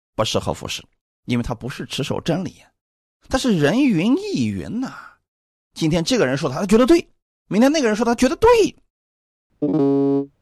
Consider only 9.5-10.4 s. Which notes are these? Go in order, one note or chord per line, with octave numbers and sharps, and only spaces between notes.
D3
F#2
D#3
C#3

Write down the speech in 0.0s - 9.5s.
不适合服侍，因为他不是持守真理，他是人云亦云呐。今天这个人说他他觉得对，明天那个人说他觉得对。